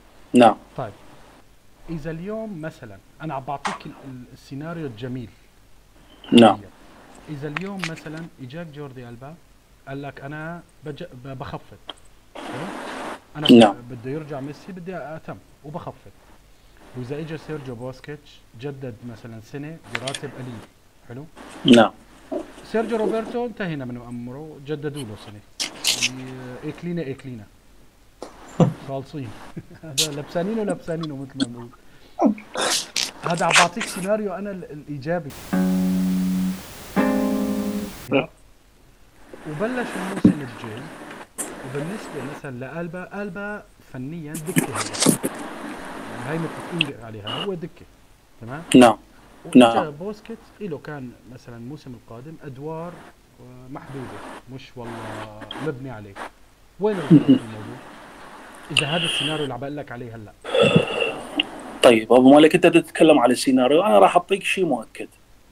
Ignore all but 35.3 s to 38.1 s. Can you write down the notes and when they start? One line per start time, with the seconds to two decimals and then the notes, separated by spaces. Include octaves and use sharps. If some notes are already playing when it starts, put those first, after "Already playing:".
35.53 F#2
36.96 G2 G#3 C4 D4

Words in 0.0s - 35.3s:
نعم. طيب. إذا اليوم مثلا أنا عم بعطيك ال- ال- السيناريو الجميل. نعم. إذا اليوم مثلا إجاك جوردي ألبا قال لك أنا بج... بخفض. حلو؟ أنا نعم. بده يرجع ميسي بدي أتم وبخفض. وإذا اجى سيرجيو بوسكيتش جدد مثلا سنة براتب قليل. حلو؟ نعم. سيرجيو روبرتو انتهينا من أمره جددوا له سنة. يعني اكلينا اكلينا خالصين. هذا لبسانينه لبسانينه مثل ما بنقول هذا عم بعطيك سيناريو أنا ال- الإيجابي.